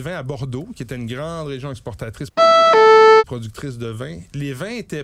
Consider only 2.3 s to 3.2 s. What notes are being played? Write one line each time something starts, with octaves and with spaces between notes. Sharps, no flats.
E5
A4